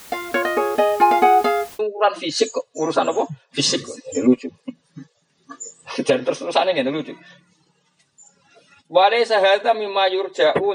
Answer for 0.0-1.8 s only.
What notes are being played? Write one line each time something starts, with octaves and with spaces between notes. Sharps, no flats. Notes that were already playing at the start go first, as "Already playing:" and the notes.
F4 F5
F4 C#5
D#5
G#4 C#5
G#4 D#5
F4 G#5
F5
G#4 F#5
G#4 F5